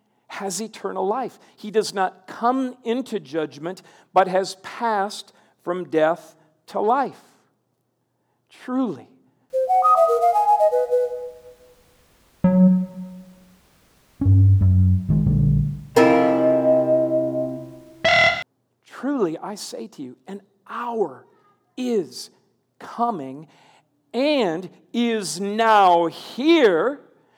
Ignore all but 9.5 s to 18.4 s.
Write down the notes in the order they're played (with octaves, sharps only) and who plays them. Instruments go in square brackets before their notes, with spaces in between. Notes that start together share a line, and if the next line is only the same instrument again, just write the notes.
[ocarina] C5
F#5
D#6
E5
A#4
F5
G#5
G#5
D#5
B4
B4
[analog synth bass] F#3
[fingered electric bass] G2 C#4
F#2
A1 D#3 G#3
A#1 D3 G3 A3
[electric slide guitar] C3 C4 F5 [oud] E4 F4 A#4 [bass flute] D#5
[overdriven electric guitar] E5 F5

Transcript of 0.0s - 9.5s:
has eternal life. He does not come into judgment, but has passed from death to life. Truly,